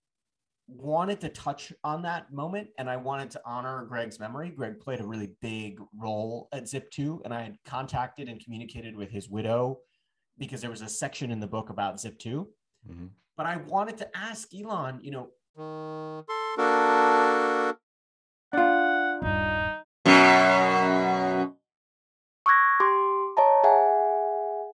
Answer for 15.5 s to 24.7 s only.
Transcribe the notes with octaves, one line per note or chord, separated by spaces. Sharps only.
D#3
A4 C6
A#3 D4 F#4 A4 A#4
D4 F4 F#5
D#1 G2 D#4
F#2 B2
C#6 D6 E6 F#6 G#6 A#6
G4 C6 D6
C#5 D#5 A5 A#5
G#4 E5 F#5 G#5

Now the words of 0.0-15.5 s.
wanted to touch on that moment and I wanted to honor Greg's memory. Greg played a really big role at Zip2, and I had contacted and communicated with his widow because there was a section in the book about Zip2. Mm-hmm. But I wanted to ask Elon, you know,